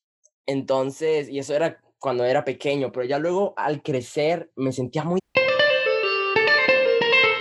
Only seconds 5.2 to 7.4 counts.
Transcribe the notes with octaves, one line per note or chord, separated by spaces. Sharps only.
C5
D5
D5
C5
A4
G4
A4
D5
C5
C5
A#4
A#4
C5
A4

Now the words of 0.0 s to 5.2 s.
Entonces, y eso era cuando era pequeño, pero ya luego al crecer me sentía muy